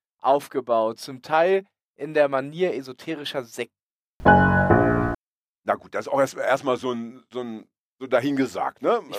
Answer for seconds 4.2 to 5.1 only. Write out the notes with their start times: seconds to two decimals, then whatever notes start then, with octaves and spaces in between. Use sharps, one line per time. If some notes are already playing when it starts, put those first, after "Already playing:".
4.25 F#1 G#5 F#6
4.70 A#1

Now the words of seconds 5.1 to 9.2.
Na gut, das ist auch erst- erstmal so ein, so ein so dahingesagt, ne?